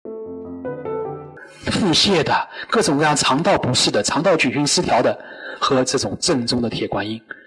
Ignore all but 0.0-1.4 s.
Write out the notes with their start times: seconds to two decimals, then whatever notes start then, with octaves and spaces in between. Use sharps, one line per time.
0.05 A3
0.26 F2
0.45 F2
0.65 D3 B4
0.85 F2 A4
1.05 D3 G4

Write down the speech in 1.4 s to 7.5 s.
腹泻的各种各样肠道不适的、肠道菌群失调的，喝这种正宗的铁观音